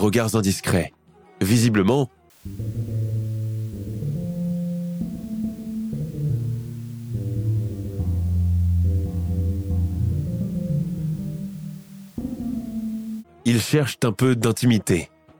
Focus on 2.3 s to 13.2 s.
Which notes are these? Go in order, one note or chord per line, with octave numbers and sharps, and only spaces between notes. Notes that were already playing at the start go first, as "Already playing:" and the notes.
G2
A2
A#2
A2
G2
A2
D3
F3
A3
A3
A3
D3
D#3
D3
A#2
G2
A2
G2
G2
G2
F2
G2
F2
G2
G2
F2
G2
A#2
D3
F3
G3
F3
D3
D#3
D#3
G3
A#3
C4
A#3
A3